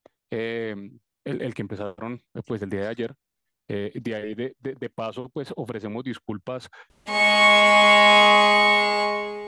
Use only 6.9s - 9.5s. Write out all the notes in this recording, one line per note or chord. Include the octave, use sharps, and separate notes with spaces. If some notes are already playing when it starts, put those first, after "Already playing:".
G#3 C#6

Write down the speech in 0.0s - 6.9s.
eh, el, el que empezaron pues el día de ayer. Eh, de ahí de, de- de paso, pues ofrecemos disculpas